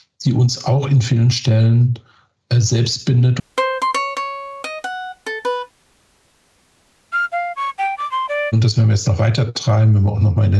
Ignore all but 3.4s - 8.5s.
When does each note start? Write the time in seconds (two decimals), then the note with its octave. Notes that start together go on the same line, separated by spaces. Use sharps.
3.58 C5
3.82 C6
3.94 C#5
4.17 C#5
4.64 D#5
4.84 F#5
5.26 A4
5.45 B4
7.13 F6
7.32 F5
7.56 C#6
7.78 G5
7.98 D6
8.11 C6
8.29 D5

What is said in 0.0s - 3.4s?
die uns auch in vielen Stellen selbst bindet.